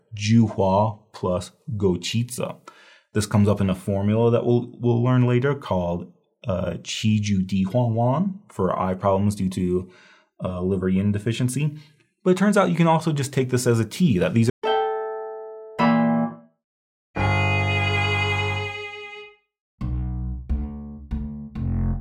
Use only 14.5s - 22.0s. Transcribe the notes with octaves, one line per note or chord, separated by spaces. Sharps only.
A4 E5 G5
A#2 E3 F#4 E5 B5
G1 G#4
B1
D2
D2
F1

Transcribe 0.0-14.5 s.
Juhua plus gouqizi. This comes up in a formula that we'll, we'll learn later called uh, Qiju Di Huang Wan for eye problems due to uh, liver yin deficiency. But it turns out you can also just take this as a tea, that these